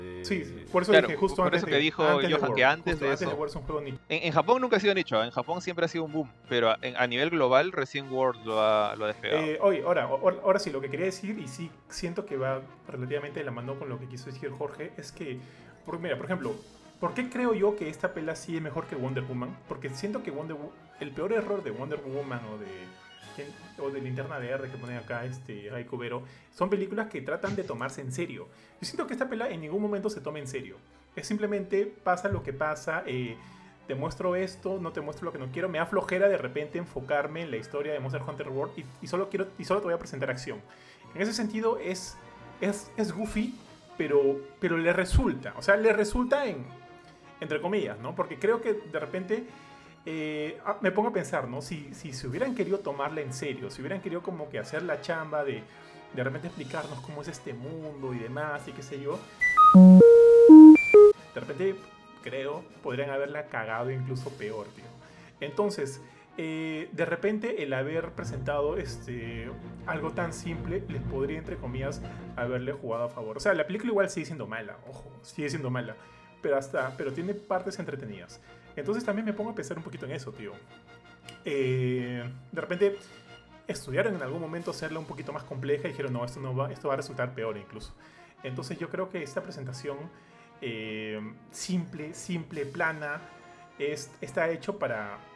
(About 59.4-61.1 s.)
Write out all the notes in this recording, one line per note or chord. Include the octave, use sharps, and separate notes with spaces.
B6
D#6
F#3
A#4
D#4
D7
G#4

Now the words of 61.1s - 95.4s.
de repente creo podrían haberla cagado incluso peor, tío. Entonces, eh, de repente el haber presentado este, algo tan simple les podría, entre comillas, haberle jugado a favor. O sea, la película igual sigue siendo mala, ojo, sigue siendo mala, pero, hasta, pero tiene partes entretenidas. Entonces también me pongo a pensar un poquito en eso, tío. Eh, de repente estudiaron en algún momento hacerla un poquito más compleja y dijeron, no, esto, no va, esto va a resultar peor incluso. Entonces yo creo que esta presentación eh, simple, simple, plana, es, está hecho para,